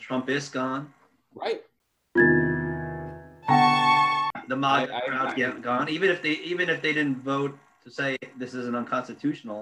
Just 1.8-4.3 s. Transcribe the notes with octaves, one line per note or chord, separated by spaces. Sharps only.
E2 C3 D#3 F4 G#6 A6
B2 D3 F#5 G5 A5 A#5 C#6 A#6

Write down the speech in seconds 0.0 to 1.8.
Trumpist gone. Right.